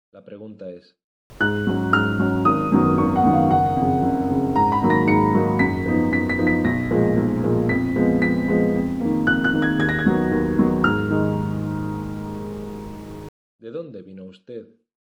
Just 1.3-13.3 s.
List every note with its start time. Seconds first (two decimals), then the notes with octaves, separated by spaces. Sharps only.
1.40 G#2 F#6
1.67 F#3 C#4
1.92 G#2 F6
2.19 F#3 C#4
2.45 G#1 D#6
2.72 F#2 D#3 F#3 B3
2.98 G#1 C#6
3.16 F#5
3.24 F#2 D#3 F#3 B3
3.33 F5
3.50 F#1 F#5
3.77 F2 C#3
4.02 F#1
4.29 F2 C#3
4.55 G#2 A#5
4.72 B5
4.81 D#3 F#3 A#3 D#4
4.90 A#6
5.07 G#2 C#7
5.34 D#3 F#3 A#3 D#4
5.59 F#2 B6
5.86 F3 B3 D#4
6.12 F#2 B6
6.29 B6
6.38 F3 B3 D#4
6.47 B6
6.65 B1 A#6
6.91 A#2 F3 G#3
7.17 B1
7.44 A#2 F3 G#3
7.69 F2 B6
7.96 F3 G#3 B3
8.21 F2 B6
8.48 F3 G#3 B3
8.74 F2
9.00 D#3 A#3
9.27 F2 F#6
9.44 F#6
9.53 D#3 A#3
9.62 G#6
9.79 D#2 G#6
9.89 A#6
9.99 G#6
10.05 D#3 F#3 B3 D#4
10.31 D#2
10.58 D#3 F#3 B3 D#4
10.84 G#2 F6
11.10 D#3 G#3 D#4